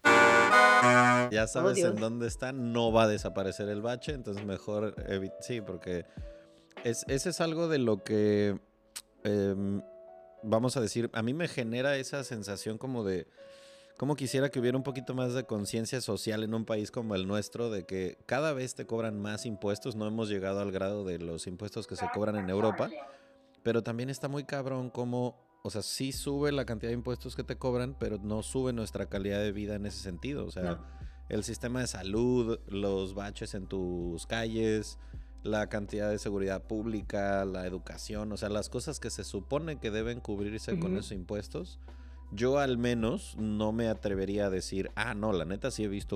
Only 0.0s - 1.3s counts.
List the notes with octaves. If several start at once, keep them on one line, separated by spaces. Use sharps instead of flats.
F#2 A#2 G3 D4
G#3 B3 C5 D#5 F#5
B2